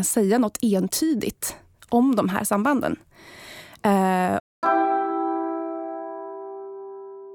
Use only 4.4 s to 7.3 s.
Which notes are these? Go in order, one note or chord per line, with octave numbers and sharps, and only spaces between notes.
E4 G4 G5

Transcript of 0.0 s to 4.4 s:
säga något entydigt om de här sambanden. Eh,